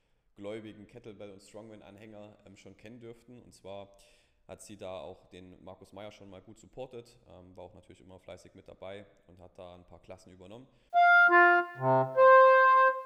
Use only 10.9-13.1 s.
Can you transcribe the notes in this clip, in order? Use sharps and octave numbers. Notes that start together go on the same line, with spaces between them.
F5
F4
C3
C5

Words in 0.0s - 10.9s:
gläubigen Kettlebell- und Strongman-Anhänger schon kennen dürften. Und zwar hat sie da auch den Markus Meyer schon mal gut supportet, ähm, war auch natürlich immer fleißig mit dabei und hat da ein paar Klassen übernommen